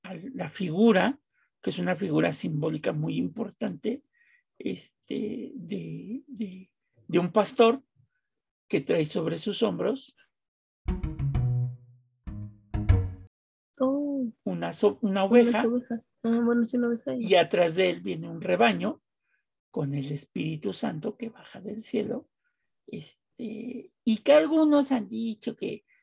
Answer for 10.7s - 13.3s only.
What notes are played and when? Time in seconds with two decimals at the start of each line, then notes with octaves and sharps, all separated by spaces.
10.88 F#3
11.03 D#3
11.19 C#3
11.35 B2
12.27 G#2
12.74 G#2
12.89 F#2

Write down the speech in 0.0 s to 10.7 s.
la figura, que es una figura simbólica muy importante, este, de, de, un pastor que trae sobre sus hombros